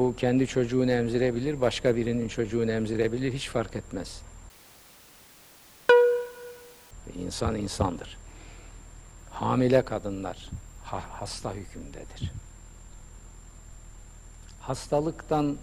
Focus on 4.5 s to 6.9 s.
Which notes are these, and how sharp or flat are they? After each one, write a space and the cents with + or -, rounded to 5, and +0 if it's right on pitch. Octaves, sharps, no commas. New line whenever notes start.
B4 -35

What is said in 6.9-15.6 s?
İnsan insandır. Hamile kadınlar ha hasta hükümdedir. Hastalıktan